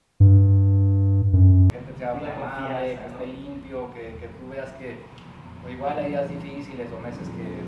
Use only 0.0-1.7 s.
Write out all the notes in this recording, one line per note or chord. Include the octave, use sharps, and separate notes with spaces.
G2
F#2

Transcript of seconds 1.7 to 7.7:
gente te hable amable, que esté limpio, que, que, tú veas que igual hay días difíciles o meses que